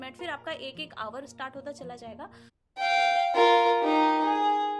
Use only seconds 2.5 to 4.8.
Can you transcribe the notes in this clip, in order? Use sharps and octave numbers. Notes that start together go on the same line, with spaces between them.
F5 G5
F4 A#4
D#4 G4
G#4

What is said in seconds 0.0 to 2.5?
मिनट फिर आपका एक एक आवर स्टार्ट होता चला जाएगा।